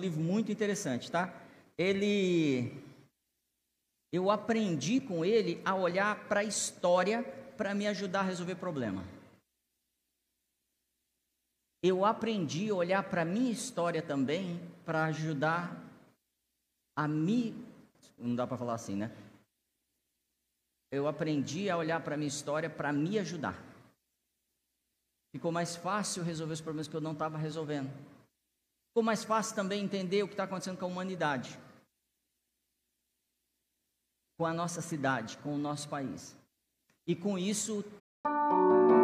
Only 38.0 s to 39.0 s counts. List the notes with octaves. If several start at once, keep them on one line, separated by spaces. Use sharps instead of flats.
D4
F#3
A#2
E3 A3 F#4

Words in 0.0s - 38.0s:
livro muito interessante, tá? Ele. Eu aprendi com ele a olhar para a história para me ajudar a resolver problema eu aprendi a olhar para a minha história também para ajudar a me. Não dá para falar assim, né? Eu aprendi a olhar para a minha história para me ajudar. Ficou mais fácil resolver os problemas que eu não estava resolvendo. Ficou mais fácil também entender o que está acontecendo com a humanidade, com a nossa cidade, com o nosso país. E com isso